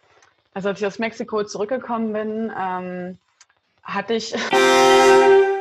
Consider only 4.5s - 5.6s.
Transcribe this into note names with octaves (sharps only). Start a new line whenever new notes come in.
C4 F4 G4 A#5